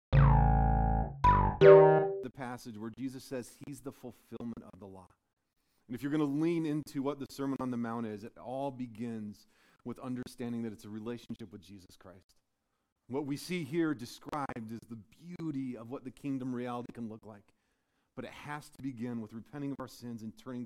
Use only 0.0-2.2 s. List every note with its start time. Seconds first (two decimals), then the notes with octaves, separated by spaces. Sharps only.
0.13 A1 C#3
1.24 G1 B5
1.61 D#3 G4 B4 D5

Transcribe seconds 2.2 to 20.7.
the passage where Jesus says he's the fulfillment of the law. And if you're going to lean into what the Sermon on the Mount is, it all begins with understanding that it's a relationship with Jesus Christ. What we see here described is the beauty of what the kingdom reality can look like but it has to begin with repenting of our sins and turning